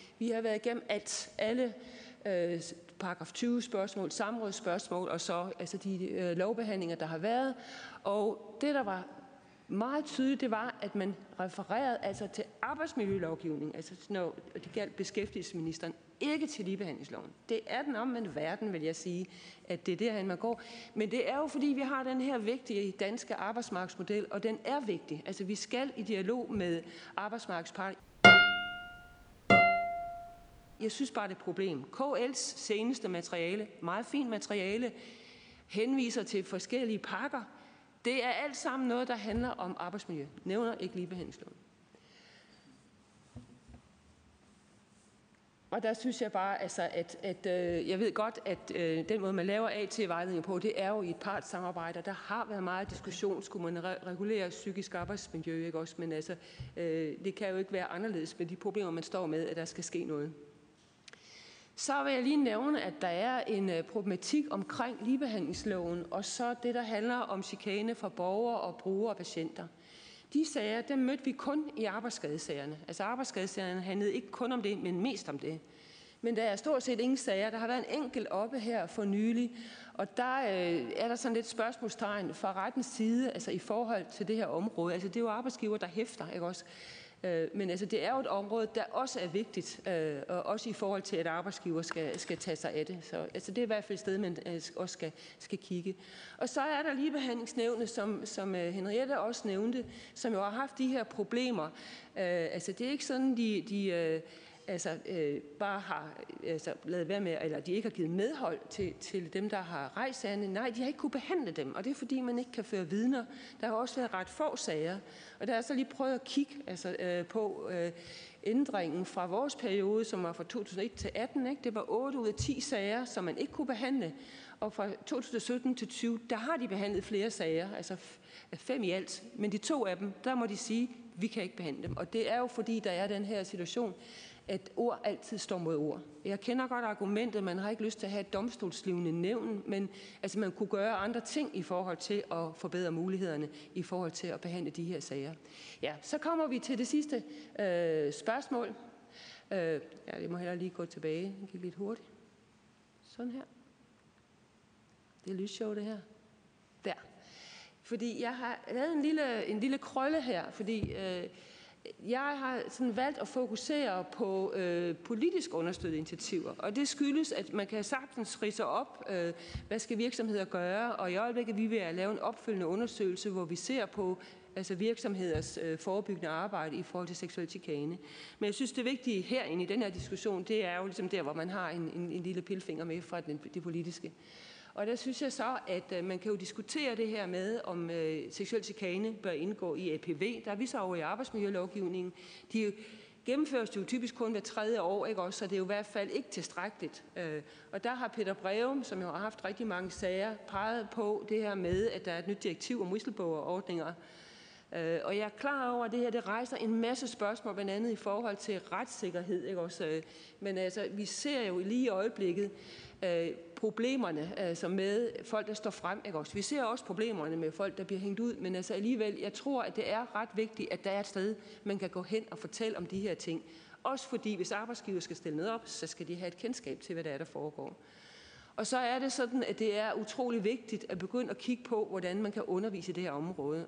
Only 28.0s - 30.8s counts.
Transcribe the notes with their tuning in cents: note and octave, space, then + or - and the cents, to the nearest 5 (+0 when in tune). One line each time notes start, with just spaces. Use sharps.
F5 +25
F5 -15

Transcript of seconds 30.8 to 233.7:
Jeg synes bare, det er et problem. KL's seneste materiale, meget fint materiale, henviser til forskellige pakker. Det er alt sammen noget, der handler om arbejdsmiljø. Nævner ikke ligebehandlingsloven. Og der synes jeg bare, altså, at, at øh, jeg ved godt, at øh, den måde, man laver AT-vejledning på, det er jo i et partssamarbejde. Der har været meget diskussion, skulle man re- regulere psykisk arbejdsmiljø, ikke også? Men altså, øh, det kan jo ikke være anderledes med de problemer, man står med, at der skal ske noget. Så vil jeg lige nævne, at der er en øh, problematik omkring ligebehandlingsloven, og så det, der handler om chikane for borgere og brugere og patienter. De sager, dem mødte vi kun i arbejdsskadesagerne. Altså arbejdsskadesagerne handlede ikke kun om det, men mest om det. Men der er stort set ingen sager. Der har været en enkelt oppe her for nylig, og der øh, er der sådan lidt spørgsmålstegn fra rettens side, altså i forhold til det her område. Altså det er jo arbejdsgiver, der hæfter, ikke også? Øh, men altså, det er jo et område, der også er vigtigt, øh, og også i forhold til, at arbejdsgiver skal, skal tage sig af det. Så altså, det er i hvert fald et sted, man øh, også skal, skal kigge. Og så er der ligebehandlingsnævnet, som, som øh, Henriette også nævnte, som jo har haft de her problemer. Øh, altså, det er ikke sådan, de, de altså, øh, bare har altså, lavet være med, eller de ikke har givet medhold til, til dem, der har rejst sagerne. Nej, de har ikke kunne behandle dem, og det er fordi, man ikke kan føre vidner. Der har også været ret få sager, og der er så lige prøvet at kigge altså, øh, på øh, ændringen fra vores periode, som var fra 2001 til 18. Ikke? Det var 8 ud af 10 sager, som man ikke kunne behandle, og fra 2017 til 20, der har de behandlet flere sager, altså fem i alt. Men de to af dem, der må de sige, vi kan ikke behandle dem. Og det er jo fordi, der er den her situation, at ord altid står mod ord. Jeg kender godt argumentet, man har ikke lyst til at have et domstolslivende nævn, men altså, man kunne gøre andre ting i forhold til at forbedre mulighederne i forhold til at behandle de her sager. Ja, så kommer vi til det sidste øh, spørgsmål. Øh, ja, det må heller lige gå tilbage. Det gik lidt hurtigt. Sådan her. Det er lysshow, det her. Der. Fordi jeg har lavet en lille, en lille krølle her, fordi øh, jeg har sådan valgt at fokusere på øh, politisk understøttede initiativer, og det skyldes, at man kan sagtens rise op, øh, hvad skal virksomheder gøre, og i øjeblikket er vi ved at lave en opfølgende undersøgelse, hvor vi ser på altså virksomheders øh, forebyggende arbejde i forhold til seksuel chikane. Men jeg synes, det vigtige herinde i den her diskussion, det er jo ligesom der, hvor man har en, en, en lille pilfinger med fra den, det politiske. Og der synes jeg så, at øh, man kan jo diskutere det her med, om øh, seksuel chikane bør indgå i APV. Der er vi så over i arbejdsmiljølovgivningen. De gennemføres jo typisk kun hver tredje år, ikke også? så det er jo i hvert fald ikke tilstrækkeligt. Øh, og der har Peter Breum, som jo har haft rigtig mange sager, peget på det her med, at der er et nyt direktiv om whistleblower-ordninger, Øh, og jeg er klar over, at det her det rejser en masse spørgsmål, blandt andet i forhold til retssikkerhed. Ikke også? Øh, men altså, vi ser jo lige i øjeblikket øh, problemerne altså med folk, der står frem. Ikke også? Vi ser også problemerne med folk, der bliver hængt ud. Men altså alligevel, jeg tror, at det er ret vigtigt, at der er et sted, man kan gå hen og fortælle om de her ting. Også fordi, hvis arbejdsgiver skal stille noget op, så skal de have et kendskab til, hvad der er, der foregår. Og så er det sådan, at det er utrolig vigtigt at begynde at kigge på, hvordan man kan undervise det her område.